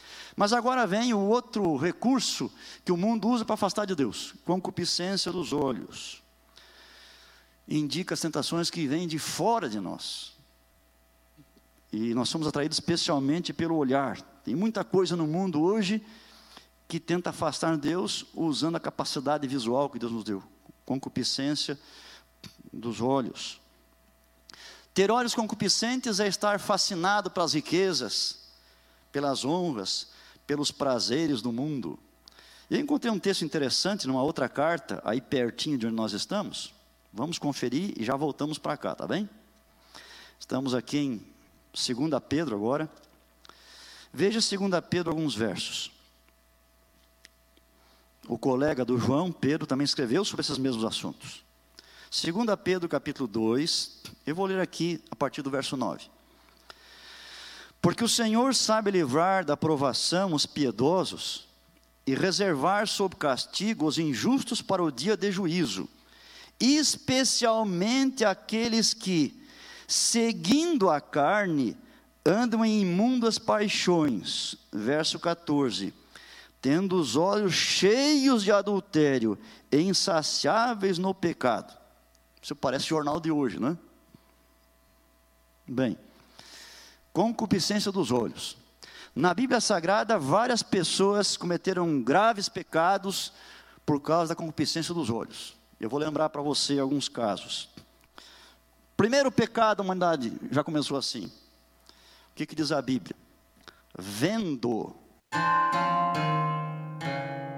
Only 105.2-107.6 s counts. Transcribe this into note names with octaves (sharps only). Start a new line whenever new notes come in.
E3 D4 C5 A5
F3 C4 C#4 F4
D#3 C4
C#3 E3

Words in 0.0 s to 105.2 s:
Mas agora vem o outro recurso que o mundo usa para afastar de Deus: concupiscência dos olhos indica as tentações que vêm de fora de nós. E nós somos atraídos especialmente pelo olhar. Tem muita coisa no mundo hoje que tenta afastar Deus usando a capacidade visual que Deus nos deu concupiscência dos olhos. Ter olhos concupiscentes é estar fascinado pelas riquezas, pelas honras, pelos prazeres do mundo. Eu encontrei um texto interessante numa outra carta, aí pertinho de onde nós estamos. Vamos conferir e já voltamos para cá, tá bem? Estamos aqui em 2 Pedro agora. Veja 2 Pedro alguns versos. O colega do João, Pedro, também escreveu sobre esses mesmos assuntos. 2 Pedro capítulo 2, eu vou ler aqui a partir do verso 9. Porque o Senhor sabe livrar da provação os piedosos e reservar sob castigo os injustos para o dia de juízo especialmente aqueles que, seguindo a carne, andam em imundas paixões. Verso 14. Tendo os olhos cheios de adultério, insaciáveis no pecado. Isso parece jornal de hoje, não é? Bem, concupiscência dos olhos. Na Bíblia Sagrada, várias pessoas cometeram graves pecados por causa da concupiscência dos olhos. Eu vou lembrar para você alguns casos. Primeiro pecado da humanidade já começou assim. O que, que diz a Bíblia? Vendo